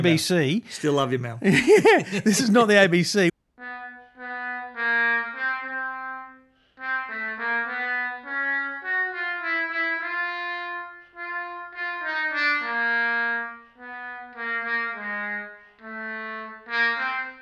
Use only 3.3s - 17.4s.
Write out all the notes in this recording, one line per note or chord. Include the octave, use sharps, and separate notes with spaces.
B3
B3
A#3
C4
C4
C4
A3
A#3
B3
C#4
F#4
F4
E4
E4
F4
F4
F4
D#4
D4
A#3
B3
A#3
A#3
G#3
A3
A#3
C4